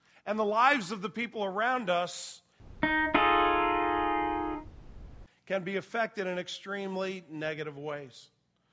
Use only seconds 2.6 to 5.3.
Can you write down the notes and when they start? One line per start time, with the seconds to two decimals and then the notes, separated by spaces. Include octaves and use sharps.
2.83 D#4
3.14 D#4 F4 G#4 A4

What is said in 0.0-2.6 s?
and the lives of the people around us